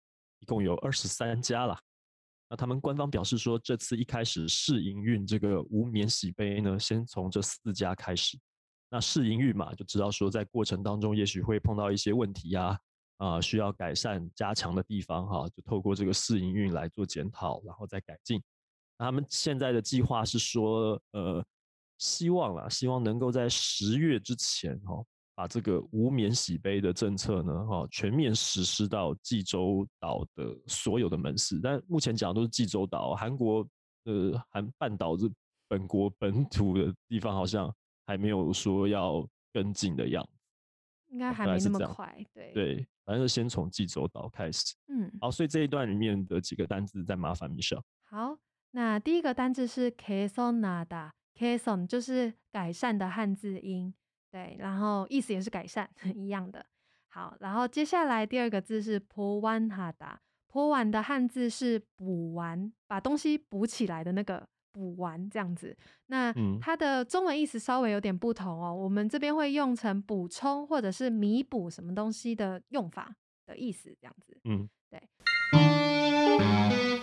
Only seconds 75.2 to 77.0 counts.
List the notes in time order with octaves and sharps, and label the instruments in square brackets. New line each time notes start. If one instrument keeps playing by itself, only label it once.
[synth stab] F6 A#6 C7
[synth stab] D3 D#3 [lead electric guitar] D4
[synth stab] G#4
[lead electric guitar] G#2 [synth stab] G3
[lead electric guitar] B3